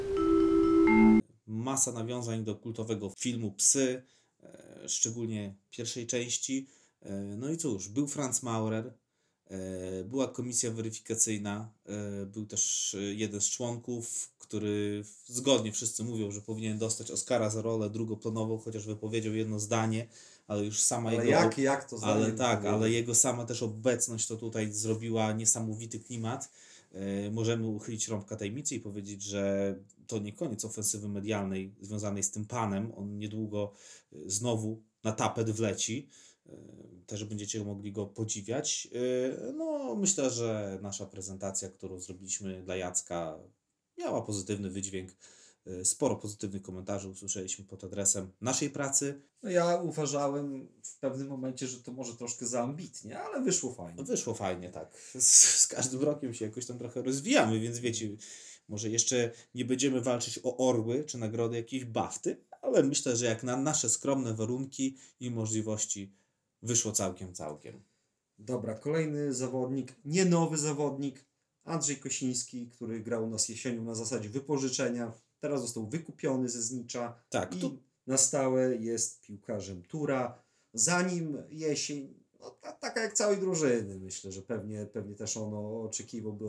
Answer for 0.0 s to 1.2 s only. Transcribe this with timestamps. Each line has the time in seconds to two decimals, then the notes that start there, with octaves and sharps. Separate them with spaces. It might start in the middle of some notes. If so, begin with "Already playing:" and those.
Already playing: G4
0.17 E4
0.40 E4
0.63 E4
0.87 A3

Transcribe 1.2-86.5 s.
Masa nawiązań do kultowego filmu Psy, y, szczególnie pierwszej części. Y, No i cóż, był Franz Maurer, E, Była komisja weryfikacyjna, e, był też e, jeden z członków, który zgodnie wszyscy mówią, że powinien dostać Oscara za rolę drugoplanową, chociaż wypowiedział jedno zdanie, ale już sama Ale jego. jak, jak to ale zdanie tak, było? ale jego sama też obecność to tutaj zrobiła niesamowity klimat. E, Możemy uchylić rąbka tajemnicy i powiedzieć, że to nie koniec ofensywy medialnej związanej z tym panem. On niedługo e, znowu na tapet wleci. E, Też będziecie mogli go podziwiać. E, No, myślę, że nasza prezentacja, którą zrobiliśmy dla Jacka, miała pozytywny wydźwięk. E, Sporo pozytywnych komentarzy usłyszeliśmy pod adresem naszej pracy. No ja uważałem w pewnym momencie, że to może troszkę za ambitnie, ale wyszło fajnie. No wyszło fajnie, tak. Z, z każdym rokiem się jakoś tam trochę rozwijamy, więc wiecie, może jeszcze nie będziemy walczyć o orły czy nagrody jakiejś bafty, ale myślę, że jak na nasze skromne warunki i możliwości wyszło całkiem, całkiem. Dobra, kolejny zawodnik, nie nowy zawodnik, Andrzej Kosiński, który grał u nas jesienią na zasadzie wypożyczenia. Teraz został wykupiony ze Znicza Tak, i tu na stałe jest piłkarzem Tura. Zanim jesień, no, ta, taka jak całej drużyny, myślę, że pewnie, pewnie też ono oczekiwałby